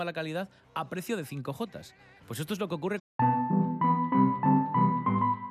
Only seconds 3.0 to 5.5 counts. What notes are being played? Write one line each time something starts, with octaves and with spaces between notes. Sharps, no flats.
B2 B3 A5
E3 G3 B3
E3 B3 B5
C3 G3 C4 B5
D3 G3 C4 A5
C3 E3 G3 B3 B5
A2 G3 B3 C6
B5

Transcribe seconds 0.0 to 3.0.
mala calidad a precio de 5 jotas. Pues esto es lo que ocurre